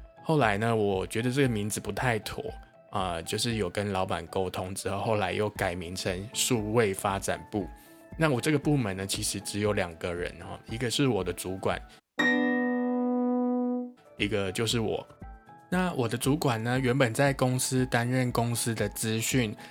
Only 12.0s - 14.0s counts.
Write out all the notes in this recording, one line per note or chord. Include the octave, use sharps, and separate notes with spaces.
B3 D4 A#6